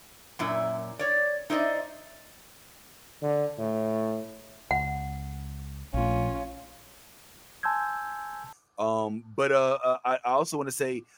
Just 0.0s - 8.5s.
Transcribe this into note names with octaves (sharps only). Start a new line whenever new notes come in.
F#2 A#2 E4
C#5 D5
D#4 E4 C5 D5 D#5
D3
A2
C#2 F#5
A#1 A3 C#4 F4
G#5 A5 C6 E6 G6 G#6